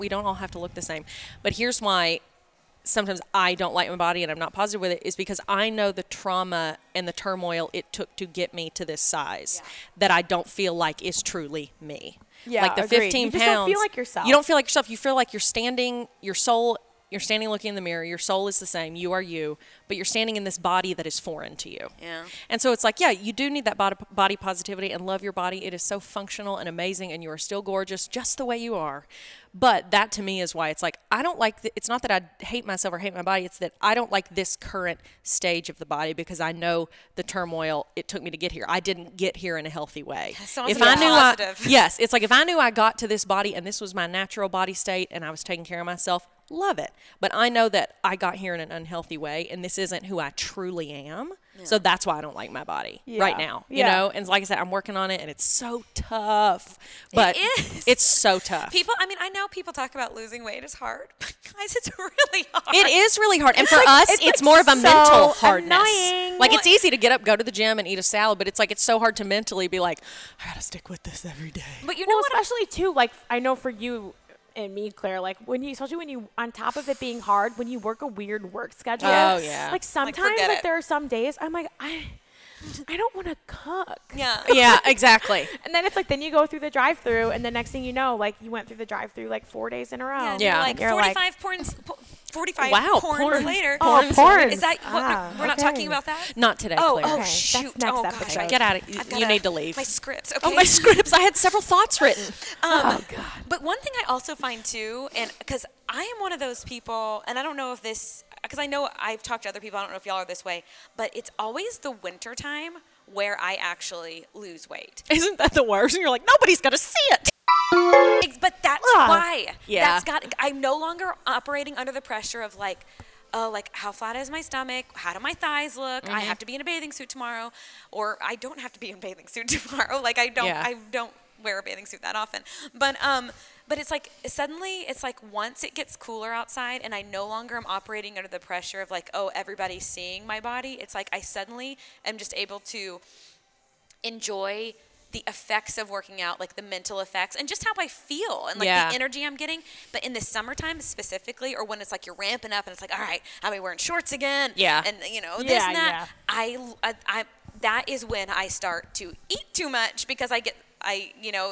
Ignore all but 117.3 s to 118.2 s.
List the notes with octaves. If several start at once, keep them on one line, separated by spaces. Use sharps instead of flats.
B5 D6 E6
F4 C#6
A4 C5 C#5 G#5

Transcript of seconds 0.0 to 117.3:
We don't all have to look the same. But here's why sometimes I don't like my body and I'm not positive with it is because I know the trauma and the turmoil it took to get me to this size that I don't feel like is truly me. Yeah, like the agreed. 15 You pounds. just don't feel like yourself. You don't feel like yourself. You feel like you're standing, your soul You're standing looking in the mirror. Your soul is the same. You are you, but you're standing in this body that is foreign to you. Yeah. And so it's like, yeah, you do need that body, body positivity and love your body. It is so functional and amazing, and you are still gorgeous just the way you are. But that to me is why it's like I don't like. The, it's not that I hate myself or hate my body. It's that I don't like this current stage of the body because I know the turmoil it took me to get here. I didn't get here in a healthy way. If I knew I, yes, it's like if I knew I got to this body and this was my natural body state and I was taking care of myself, love it. But I know that I got here in an unhealthy way and this isn't who I truly am. So that's why I don't like my body right now. You Yeah. know, and like I said, I'm working on it and it's so tough. But is. it's so tough. People, I mean, I know people talk about losing weight is hard, but guys, it's really hard. It is really hard. And for like- us, it's, it's, like, more of a so mental hardness. annoying. Like it's easy to get up, go to the gym and eat a salad, but it's like it's so hard to mentally be like, I gotta stick with this every day. But you know well, what? I- especially too, like I know for you and me, Claire, like when you, especially when you, on top of it being hard, when you work a weird work schedule. Oh, yeah. Like sometimes, forget like, there are some days I'm like, I, I don't want to cook. yeah. yeah, exactly. And then it's like, then you go through the drive-through, and the next thing you know, like you went through the drive-through like four days in a row. Yeah, Yeah. Like You're like- 45 porns. po- 45 Wow, porns porn. later. Oh, Porns. porn. Is that what Ah, we're not okay. talking about that? Not today, Oh, Claire. oh Okay, that's shoot! next oh gosh, episode. I Get out of I've you need to leave. My scripts. Okay. Oh, my scripts. I had several thoughts written. Um, But one thing I also find too, and because I am one of those people, and I don't know if this, because I know I've talked to other people, I don't know if y'all are this way, but it's always the winter time where I actually lose weight. Isn't that the worst? And you're like, nobody's gonna see it.